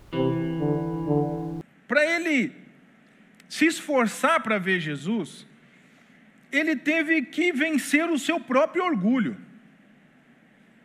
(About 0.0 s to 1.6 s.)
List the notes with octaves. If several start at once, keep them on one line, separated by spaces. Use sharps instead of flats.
C3 E3
D3
D3